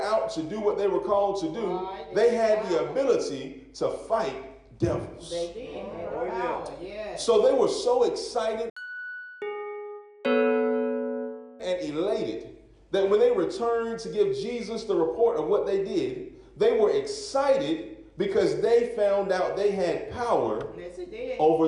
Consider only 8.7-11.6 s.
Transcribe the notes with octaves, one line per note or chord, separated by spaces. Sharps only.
F#6
G#4
B3 A4 B4 C#5